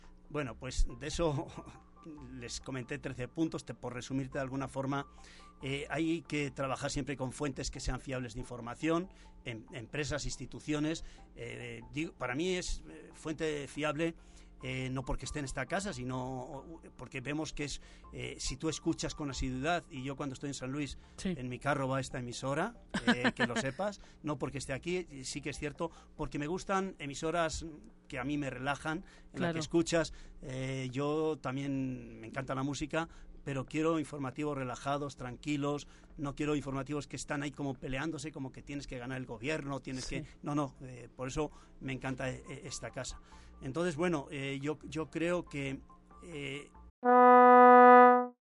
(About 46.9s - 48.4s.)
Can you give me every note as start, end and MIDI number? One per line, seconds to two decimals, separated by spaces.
47.06 48.27 59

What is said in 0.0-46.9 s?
Bueno, pues de eso les comenté 13 puntos, por resumirte de alguna forma, eh, hay que trabajar siempre con fuentes que sean fiables de información, en, empresas, instituciones. Eh, para mí es eh, fuente fiable eh, no porque esté en esta casa, sino porque vemos que es, eh, si tú escuchas con asiduidad, y yo cuando estoy en San Luis, en mi carro va esta emisora, eh, que lo sepas, no porque esté aquí, sí que es cierto, porque me gustan emisoras que a mí me relajan, en las que escuchas, yo también me encanta la música, pero quiero informativos relajados, tranquilos, no quiero informativos que están ahí como peleándose, como que tienes que ganar el gobierno, tienes que... No, no, por eso me encanta esta casa. Entonces, bueno, eh, yo, yo creo que eh,